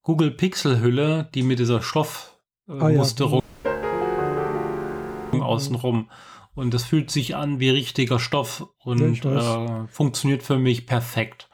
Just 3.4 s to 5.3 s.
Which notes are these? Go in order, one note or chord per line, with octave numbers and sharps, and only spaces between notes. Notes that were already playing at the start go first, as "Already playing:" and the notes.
D2 A#4 C5
G#4 A#4
F3
F#4 G#4
D3 F#4 G#4
G4 A4
A3
F4 G4